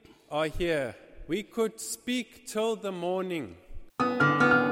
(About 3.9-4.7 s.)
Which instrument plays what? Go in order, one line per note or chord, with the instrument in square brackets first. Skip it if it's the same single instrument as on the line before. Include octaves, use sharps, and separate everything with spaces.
[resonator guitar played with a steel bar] B3 [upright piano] D#6
[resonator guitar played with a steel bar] D3 [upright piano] F6
[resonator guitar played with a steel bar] B3 [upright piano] F6
[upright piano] F6